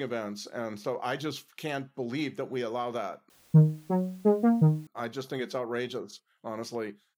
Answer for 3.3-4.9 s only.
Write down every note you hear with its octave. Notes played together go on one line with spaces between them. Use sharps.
D#3
F#3
G#3
A#3
D#3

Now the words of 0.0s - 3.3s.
events. And so I just can't believe that we allow that.